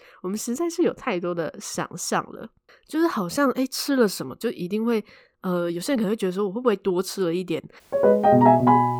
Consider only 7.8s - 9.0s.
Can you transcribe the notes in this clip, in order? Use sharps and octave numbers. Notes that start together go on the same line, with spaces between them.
C#5
G#3 B4 D#5
D#5 G5
B2
A#5
E5 G#5
B2
G#5 B5